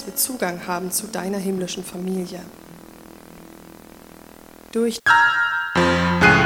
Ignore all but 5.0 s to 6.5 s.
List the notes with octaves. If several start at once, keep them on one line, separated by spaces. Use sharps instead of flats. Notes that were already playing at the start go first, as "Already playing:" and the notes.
A#5 E6 F6 G6 G#6
F2 F3
C#2 A2 G#4 F#6 C7 D#7